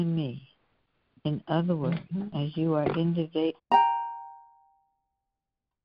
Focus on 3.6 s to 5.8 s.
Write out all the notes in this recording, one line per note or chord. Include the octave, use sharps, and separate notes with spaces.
G5 A#5